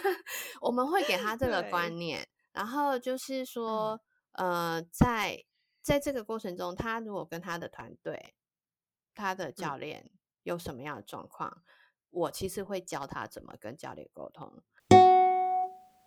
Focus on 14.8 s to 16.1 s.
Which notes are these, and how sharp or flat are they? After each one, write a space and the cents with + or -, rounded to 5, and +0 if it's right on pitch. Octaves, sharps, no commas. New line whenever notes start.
F#4 +0 F#5 +0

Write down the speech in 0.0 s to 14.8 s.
我们会给他这个对观念，然后就是说，呃，在在这个过程中，他如果跟他的团队、他的教练有什么样的状况，我其实会教他怎么跟教练沟通。